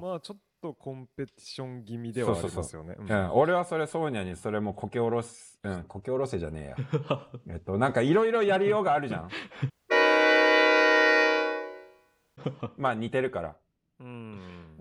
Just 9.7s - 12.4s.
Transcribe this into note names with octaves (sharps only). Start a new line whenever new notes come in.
C#4 D#4 F#4 A#4 B4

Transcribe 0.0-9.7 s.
まあちょっとコンペティション気味ではありますよね。うん、俺はそれソーニャにそれもこけおろす、うん、こけおろせじゃねえや。えっと、なんかいろいろやりようがあるじゃん。